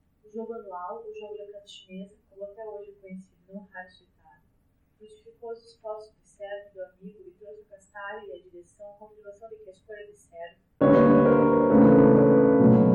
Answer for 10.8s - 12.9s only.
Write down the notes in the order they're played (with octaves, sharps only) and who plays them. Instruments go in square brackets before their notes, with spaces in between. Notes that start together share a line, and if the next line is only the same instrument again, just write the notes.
[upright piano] D2 D3 G3 A#3 D4 [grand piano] B4 C#5
[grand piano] A#4 C5
[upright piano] C#2 C#3 E3 A3 D4 [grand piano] A4 B4
[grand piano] B4 C#5
[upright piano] B2 F#3 A3